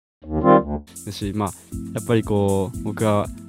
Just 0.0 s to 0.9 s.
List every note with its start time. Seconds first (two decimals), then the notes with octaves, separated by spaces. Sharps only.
0.24 D#2
0.42 D#3 G3 C4 F4
0.61 D2